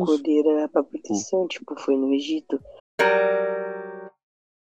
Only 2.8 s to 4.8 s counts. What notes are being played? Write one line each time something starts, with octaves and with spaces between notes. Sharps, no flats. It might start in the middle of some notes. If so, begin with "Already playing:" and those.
F#3 G3 A#4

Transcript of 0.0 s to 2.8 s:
cordeiro era para proteção, tipo, foi no Egito,